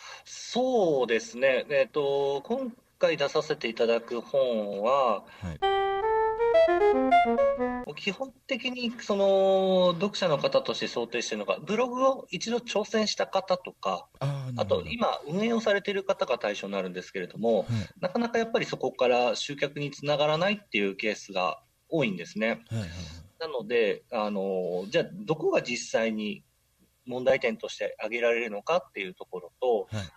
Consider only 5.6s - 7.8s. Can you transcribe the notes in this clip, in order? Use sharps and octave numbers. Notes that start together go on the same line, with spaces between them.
G4
A4
A#4
E5
F4
G#4
C4
F5
A#3
C#5
B3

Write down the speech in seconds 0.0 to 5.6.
そうですね。えっ、と、今回出させていただく本は、はい。